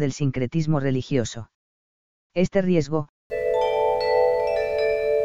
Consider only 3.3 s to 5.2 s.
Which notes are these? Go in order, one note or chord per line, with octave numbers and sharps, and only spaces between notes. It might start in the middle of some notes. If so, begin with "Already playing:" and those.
Already playing: A4 B4 D5 E5
A5
D5 G5
B4 E5
D5
E5
A4 D5
A4 D5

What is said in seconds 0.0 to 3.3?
del sincretismo religioso. Este riesgo,